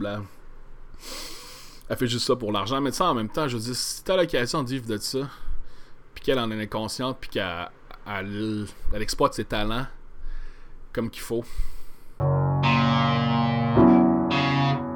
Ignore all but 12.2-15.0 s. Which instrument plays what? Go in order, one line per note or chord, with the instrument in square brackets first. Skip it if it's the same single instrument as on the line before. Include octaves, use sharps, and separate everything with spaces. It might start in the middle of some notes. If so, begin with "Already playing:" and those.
Already playing: [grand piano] F#1 F#2
[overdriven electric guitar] A#2
[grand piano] E2 B2 F#3 C#4 E4
[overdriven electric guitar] C#3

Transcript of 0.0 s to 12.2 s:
Bla, bla elle fait juste ça pour l'argent. Mais ça, en même temps, je dire, si t'as l'occasion de vivre de ça, puis qu'elle en est consciente, puis qu'elle elle, exploite ses talents comme qu'il faut,